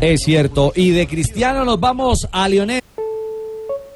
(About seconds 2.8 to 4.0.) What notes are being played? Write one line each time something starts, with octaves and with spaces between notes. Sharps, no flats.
A4
C#5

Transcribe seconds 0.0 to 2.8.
Es cierto. Y de Cristiano nos vamos a Lionel,